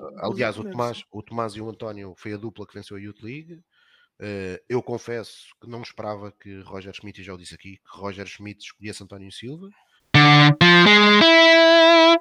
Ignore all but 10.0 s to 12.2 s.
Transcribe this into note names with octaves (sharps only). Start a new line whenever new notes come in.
D3
F3
G#3
E4